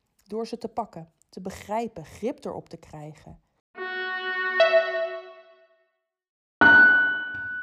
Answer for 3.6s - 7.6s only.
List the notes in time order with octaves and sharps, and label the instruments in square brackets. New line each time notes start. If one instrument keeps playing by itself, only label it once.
[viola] F#4
[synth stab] E5
[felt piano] F#6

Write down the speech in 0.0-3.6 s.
Door ze te pakken, te begrijpen, grip erop te krijgen.